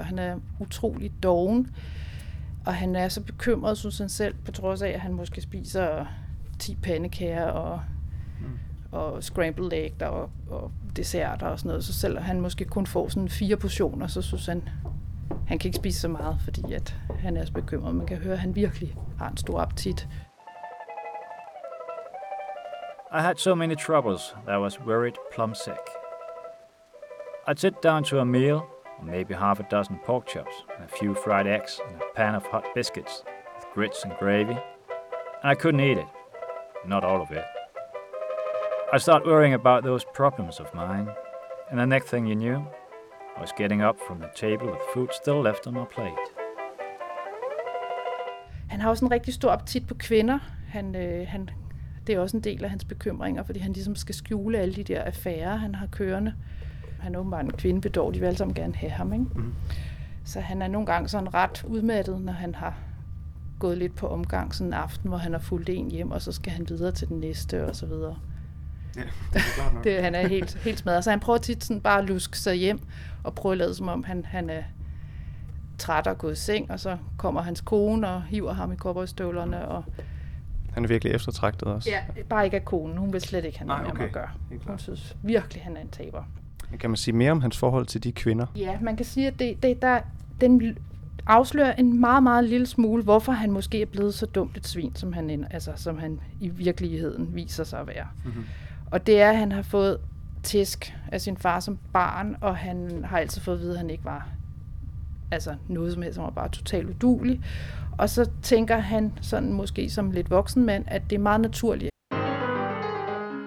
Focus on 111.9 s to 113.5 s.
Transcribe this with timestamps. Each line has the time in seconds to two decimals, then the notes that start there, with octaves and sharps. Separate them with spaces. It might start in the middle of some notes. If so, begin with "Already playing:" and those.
112.11 A#1 G#2 D#3 C4 C5
112.26 C#4 C#5
112.40 B3 B4
112.55 G3 G4
112.70 A4
112.82 G#4
112.95 G4
113.07 G#3 G#4
113.30 C#3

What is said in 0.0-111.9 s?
Han er utrolig doven. Og han er så bekymret, synes han selv, på trods af, at han måske spiser 10 pandekager og, mm og scrambled egg og, og desserter og sådan noget. Så selvom han måske kun får sådan fire portioner, så synes han, han kan ikke spise så meget, fordi at han er så bekymret. Man kan høre, at han virkelig har en stor appetit. I had so many troubles that I was worried plumb sick. I'd sit down to a meal, maybe half a dozen pork chops, and a few fried eggs, and a pan of hot biscuits with grits and gravy, and I couldn't eat it. Not all of it. I started worrying about those problems of mine, and the next thing you knew, I was getting up from the table with food still left on my plate. Han har også en rigtig stor appetit på kvinder. Han, øh, han, det er også en del af hans bekymringer, fordi han ligesom skal skjule alle de der affærer, han har kørende. Han er åbenbart en kvindebedår, de vil alle sammen gerne have ham. Ikke? Mm. Så han er nogle gange sådan ret udmattet, når han har gået lidt på omgang sådan en aften, hvor han har fulgt en hjem, og så skal han videre til den næste, og så videre. Ja, det er klart nok. det, han er helt, helt smadret. Så han prøver tit sådan bare at luske sig hjem, og prøve at lade som om, han, han er træt og gået i seng, og så kommer hans kone og hiver ham i cowboystøvlerne. Og han er virkelig eftertragtet også. Ja, bare ikke af konen. Hun vil slet ikke have noget med okay. at gøre. Hun synes virkelig, han er en taber. Kan man sige mere om hans forhold til de kvinder? Ja, man kan sige, at det, det, der, den afslører en meget, meget lille smule, hvorfor han måske er blevet så dumt et svin, som han, altså, som han i virkeligheden viser sig at være. Mm-hmm. Og det er, at han har fået tæsk af sin far som barn, og han har altid fået at vide, at han ikke var altså noget som helst, han var bare totalt udulig. Og så tænker han sådan måske som lidt voksen mand, at det er meget naturligt,